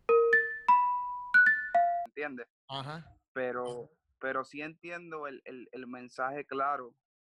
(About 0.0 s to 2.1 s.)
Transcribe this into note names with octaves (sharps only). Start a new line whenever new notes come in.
A#4
A6
B5
F#6
A6
F5